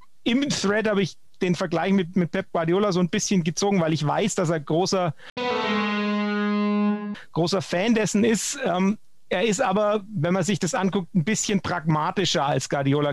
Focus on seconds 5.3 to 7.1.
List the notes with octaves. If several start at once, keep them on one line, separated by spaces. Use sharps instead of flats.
B3
A3
G#3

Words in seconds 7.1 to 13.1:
großer Fan dessen ist. Ähm, er ist aber, wenn man sich das anguckt, ein bisschen pragmatischer als Guardiola.